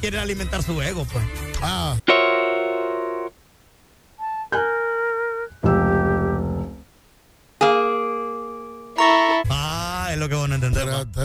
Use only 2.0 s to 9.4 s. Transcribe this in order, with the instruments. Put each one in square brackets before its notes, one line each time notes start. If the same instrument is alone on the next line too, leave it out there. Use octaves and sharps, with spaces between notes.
[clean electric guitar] F4 F#4 A#4 C5 C#5 E5
[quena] A5
[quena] A#4 [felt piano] G#5 F#6 G6
[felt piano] F1 C#2 E6 [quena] G4
[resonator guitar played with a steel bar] A#3 G#4
[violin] E4 A4 [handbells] A#5 C#6 A#6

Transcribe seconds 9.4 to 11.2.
Ah, es lo que vos no entendés. pero va.